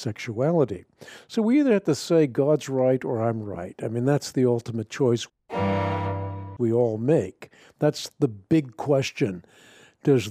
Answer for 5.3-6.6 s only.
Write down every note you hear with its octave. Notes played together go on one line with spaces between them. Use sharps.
G2 E3 G3 A#3